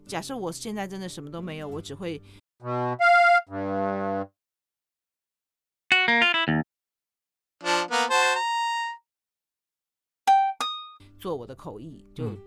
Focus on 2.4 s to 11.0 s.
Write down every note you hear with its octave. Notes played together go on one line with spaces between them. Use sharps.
B2
F5
G2
F#4
A#3
F4
E4
D#2
F3 D4
A#3 B3
F#4 C5 A5
A#5
G5
D#6